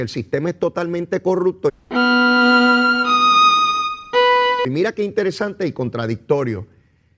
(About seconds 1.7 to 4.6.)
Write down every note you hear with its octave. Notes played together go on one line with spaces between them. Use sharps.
B3 F6
D#6
B4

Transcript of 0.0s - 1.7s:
el sistema es totalmente corrupto.